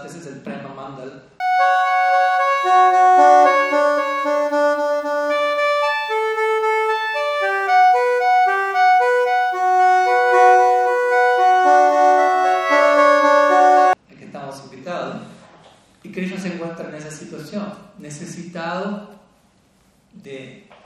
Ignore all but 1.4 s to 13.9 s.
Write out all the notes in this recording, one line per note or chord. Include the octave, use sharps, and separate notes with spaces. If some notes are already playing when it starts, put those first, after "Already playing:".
Already playing: F#5
C#5
F#5
C#5
C#5
F#4
F#4
D4
C#5
D4
C#5
D4
D4
D4
D4
D5
D5
A5
A4
A4
A4
A5
D5
G4
F#5
B4
F#5
G4
F#5
B4
F#5
F#4
F#5
B4
F#4
B4
B4
F#5
F#4
D4
F#4
E5
C#5
D4
C#5
D4
F#4
C#5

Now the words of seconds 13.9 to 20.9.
al que estamos invitados. Y Krishna se encuentra en esa situación, necesitado de,